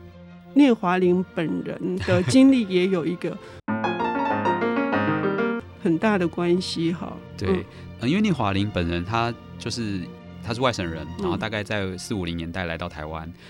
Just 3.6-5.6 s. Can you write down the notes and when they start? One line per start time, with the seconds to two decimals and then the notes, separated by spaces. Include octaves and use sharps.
3.68 A2
3.84 F3 G#5
3.99 A#3 A#5
4.04 A5
4.15 C#4 A#5
4.25 G#2 A5
4.45 F3 A#5
4.61 A#3
4.76 C#4
4.92 G#2
5.07 D#3
5.23 G3
5.38 A#3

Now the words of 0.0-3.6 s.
聂华苓本人的经历也有一个